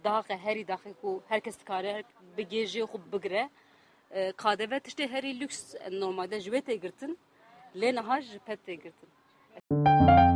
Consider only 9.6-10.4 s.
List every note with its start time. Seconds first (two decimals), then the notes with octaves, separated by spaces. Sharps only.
9.71 D3
9.86 G5
10.00 F2
10.08 F5
10.17 G5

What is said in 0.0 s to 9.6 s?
daxe herî daxe ku herkes dikare bi